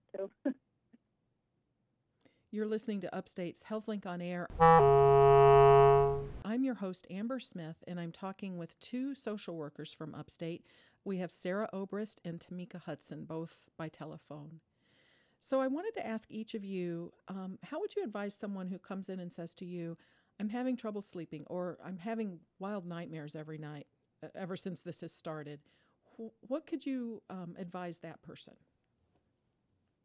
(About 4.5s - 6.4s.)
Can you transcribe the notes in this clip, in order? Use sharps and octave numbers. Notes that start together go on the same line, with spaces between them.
E3
C#3